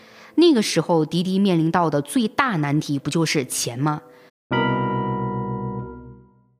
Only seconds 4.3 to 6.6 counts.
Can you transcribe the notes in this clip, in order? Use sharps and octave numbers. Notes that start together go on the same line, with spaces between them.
C2 B2 A#4 B5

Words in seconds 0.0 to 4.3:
那个时候迪迪面临到的最大难题不就是钱吗？